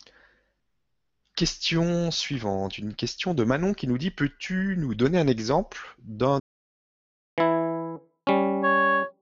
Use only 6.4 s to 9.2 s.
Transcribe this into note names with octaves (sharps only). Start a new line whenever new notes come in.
E3 E4
G3 C#4
C#5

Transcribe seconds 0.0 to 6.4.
Question suivante, une question de Manon qui nous dit Peux-tu nous donner un exemple d'un